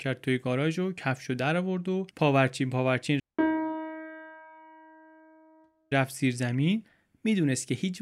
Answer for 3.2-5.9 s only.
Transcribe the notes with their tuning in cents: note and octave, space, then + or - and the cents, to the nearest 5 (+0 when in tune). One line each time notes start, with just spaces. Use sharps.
D#4 +30